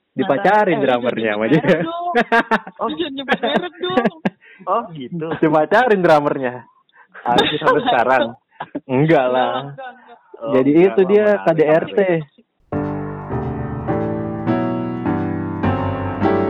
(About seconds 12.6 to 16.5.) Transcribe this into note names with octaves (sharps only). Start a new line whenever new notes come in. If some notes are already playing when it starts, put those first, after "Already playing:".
G1 G2 D3
E1 D2 C3
A2 E3 A3 D4 G4
B2 F#3 B3 E4
G2 E3 B3
G1 F#2 F#3 C4
G2 F#3 A3 E4 G4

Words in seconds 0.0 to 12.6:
dipacarin drummernya sama dia. dong. Oh, jangan nyebut merek dong. Oh, gitu. dipacarin drummernya. Habis sampai sekarang. Enggak lah. Enggak, enggak. Oh, Jadi enggak, itu dia KDRT.